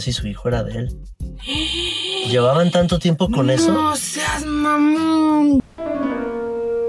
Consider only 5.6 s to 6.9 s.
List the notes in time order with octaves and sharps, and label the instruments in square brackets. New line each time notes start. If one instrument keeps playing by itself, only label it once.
[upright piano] E4
D4
C#4
B3
[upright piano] A#3 [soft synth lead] A#4